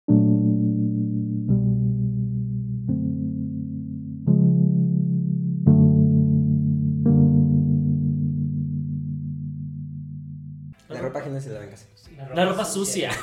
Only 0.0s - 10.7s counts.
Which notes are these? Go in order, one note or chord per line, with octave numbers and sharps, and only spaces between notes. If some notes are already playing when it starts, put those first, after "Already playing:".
A#2 F#3 A3 D4
C2 B2 G3
F#2 D3 F#3 A3 C4
C#3 F3 G#3
F#2 D3 F#3 A3
F#2 D3 G3 A#3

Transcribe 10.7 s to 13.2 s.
La ropa ajena se lava en casa. La ropa sucia.